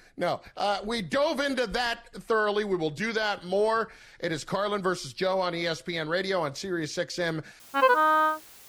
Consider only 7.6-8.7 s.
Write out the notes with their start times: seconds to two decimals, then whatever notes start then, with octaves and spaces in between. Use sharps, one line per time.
7.75 C#4
7.82 C5
7.88 B4
7.95 D#4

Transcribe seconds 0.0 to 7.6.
No. Uh, we dove into that thoroughly. We will do that more. It is Carlin versus Joe on ESPN Radio on Sirius XM